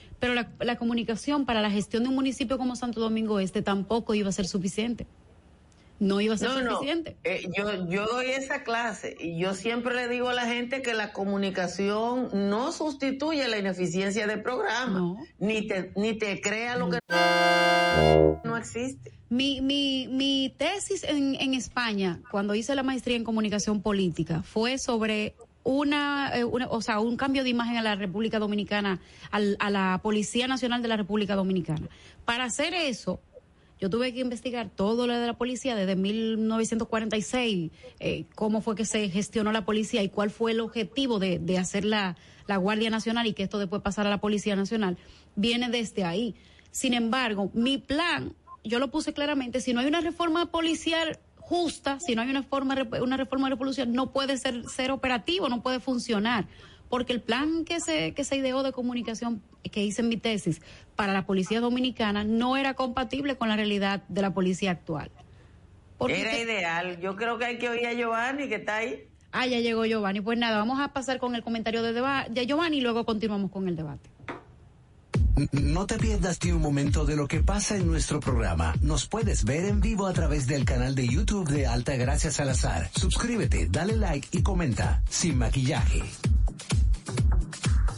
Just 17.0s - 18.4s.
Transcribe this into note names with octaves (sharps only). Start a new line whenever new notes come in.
F3 E4 F5 G6
D#2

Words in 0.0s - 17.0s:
Pero la, la comunicación para la gestión de un municipio como Santo Domingo Este tampoco iba a ser suficiente no iba a ser suficiente. Eh, yo, yo doy esa clase y yo siempre le digo a la gente que la comunicación no sustituye la ineficiencia del programa, ni, te, ni te crea lo que